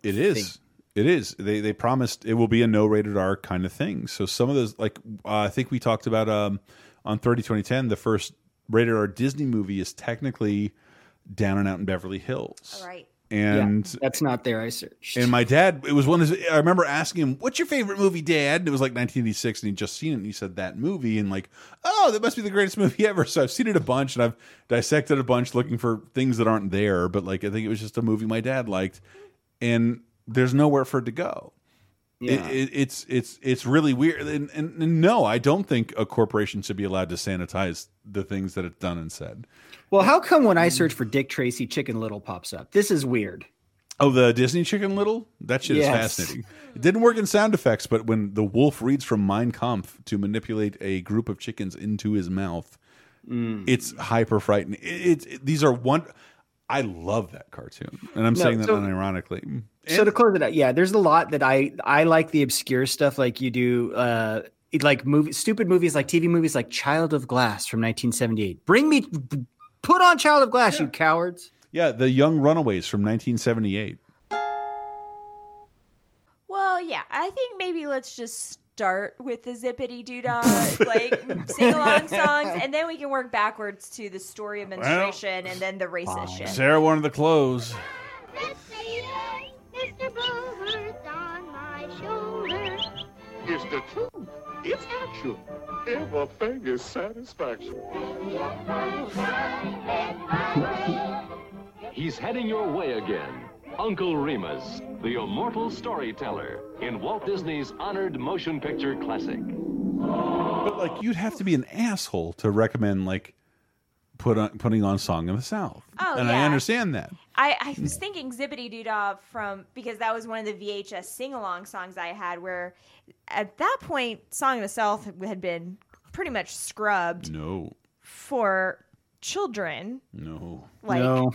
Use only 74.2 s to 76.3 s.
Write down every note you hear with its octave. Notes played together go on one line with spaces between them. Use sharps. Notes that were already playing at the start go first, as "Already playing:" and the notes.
G#4 F5 A5